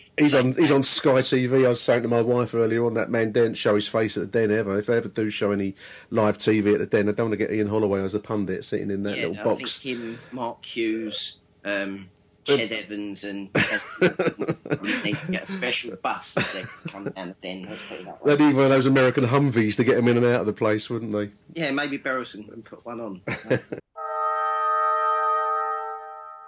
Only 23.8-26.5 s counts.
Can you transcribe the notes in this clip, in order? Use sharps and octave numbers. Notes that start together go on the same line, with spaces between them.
A4 D#5 G5